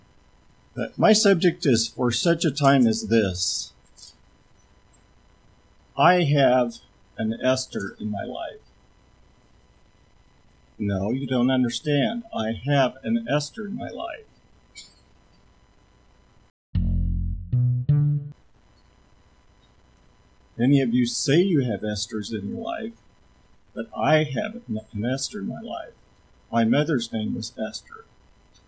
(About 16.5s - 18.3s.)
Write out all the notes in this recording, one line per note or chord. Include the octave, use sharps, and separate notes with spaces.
F1
B2
D3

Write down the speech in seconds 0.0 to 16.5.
But my subject is for such a time as this. I have an Esther in my life. No, you don't understand. I have an Esther in my life.